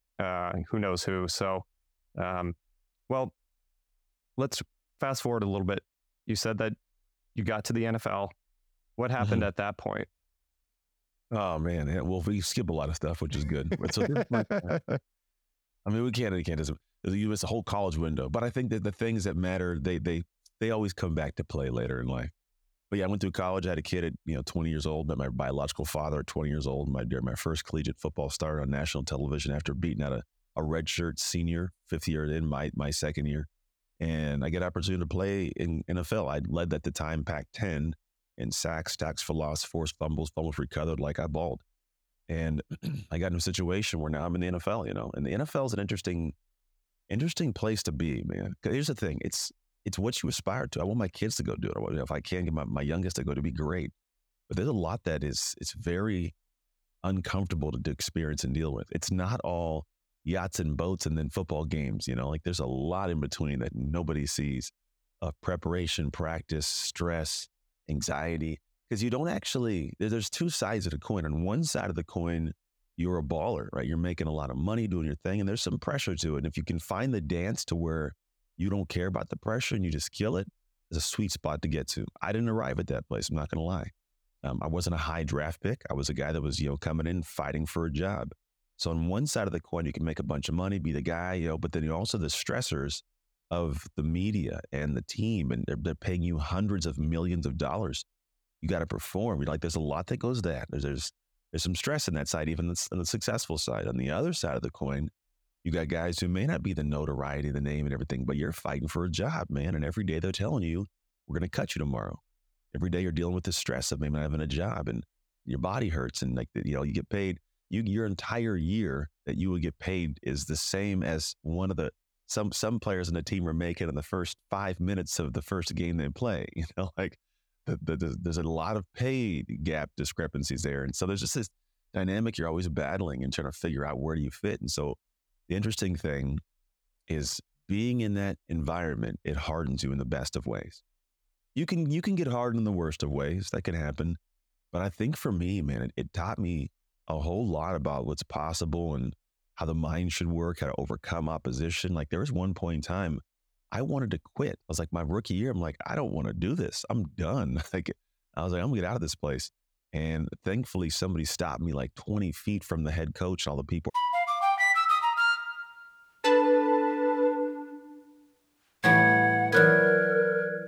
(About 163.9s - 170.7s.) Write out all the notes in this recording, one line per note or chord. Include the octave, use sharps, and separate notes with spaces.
B5
F5
D6
G5
B6
E6
D#6
A#5
F6
D4 A4 B4 A5
A2 E3 G3 F#5 G#6
E3 F#3 B3 A#4 D5 F#6 G#6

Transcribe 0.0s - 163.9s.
uh, who knows who. So, um, well, let's fast forward a little bit. You said that you got to the NFL. What happened mm-hmm. at that point? Oh man, yeah, well, we skip a lot of stuff, which is good. So, I mean, we can't, we can't. It's a whole college window, but I think that the things that matter, they they they always come back to play later in life. But yeah, I went through college. I had a kid at you know 20 years old. Met my biological father at 20 years old. My my first collegiate football started on national television after beating out a, a redshirt senior, fifth year in my my second year, and I get opportunity to play in NFL. I led at the time Pac-10 in sacks, sacks for loss, forced fumbles, fumbles recovered like I balled. And I got in a situation where now I'm in the NFL, you know, and the NFL is an interesting, interesting place to be, man. Here's the thing: it's it's what you aspire to. I want my kids to go do it. If I can get my, my youngest to go to be great. But there's a lot that is it's very uncomfortable to, to experience and deal with. It's not all yachts and boats and then football games, you know, like there's a lot in between that nobody sees of preparation, practice, stress, anxiety. Because you don't actually, there's two sides of the coin. On one side of the coin, you're a baller, right? You're making a lot of money doing your thing, and there's some pressure to it. And if you can find the dance to where you don't care about the pressure and you just kill it, it is a sweet spot to get to. I didn't arrive at that place. I'm not going to lie. Um, I wasn't a high draft pick. I was a guy that was, you know, coming in fighting for a job. So on one side of the coin, you can make a bunch of money, be the guy, you know, but then you also the stressors of the media and the team, and they're, they're paying you hundreds of millions of dollars. You got to perform. You're like, there's a lot that goes that. There's, there's there's some stress in that side, even on the successful side. On the other side of the coin, you got guys who may not be the notoriety, the name, and everything, but you're fighting for a job, man. And every day they're telling you, we're going to cut you tomorrow. Every day you're dealing with the stress of maybe not having a job and your body hurts and like, you know, you get paid. You, your entire year that you would get paid is the same as one of the, some, some players in the team are making in the first five minutes of the first game they play. You know, like the, the, there's a lot of pay gap discrepancies there. And so there's just this dynamic you're always battling and trying to figure out where do you fit. And so the interesting thing is being in that environment, it hardens you in the best of ways. You can you can get hardened in the worst of ways. That can happen. But I think for me, man, it, it taught me a whole lot about what's possible and how the mind should work, how to overcome opposition. Like there was one point in time I wanted to quit. I was like, my rookie year, I'm like, I don't want to do this. I'm done. Like I was like, I'm gonna get out of this place. And thankfully, somebody stopped me like 20 feet from the head coach all the people.